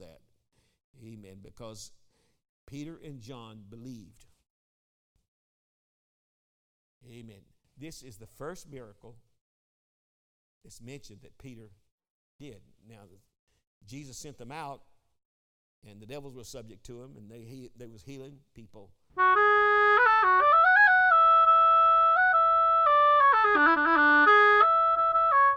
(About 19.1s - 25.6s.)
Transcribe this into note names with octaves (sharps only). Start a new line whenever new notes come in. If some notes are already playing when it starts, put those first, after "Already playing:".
F#4
G#4
B4
A4
F#4
D5
E5
F#5
G#5
F#5
E5
E5
F#5
E5
D5
C#5
A4
G#4
D4
E4
D4
E4
D4
G#4
E5
E5
E5
C#5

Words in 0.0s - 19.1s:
that. Amen. Because Peter and John believed. Amen. This is the first miracle that's mentioned that Peter did. Now, Jesus sent them out, and the devils were subject to him, and they, he, they was healing people,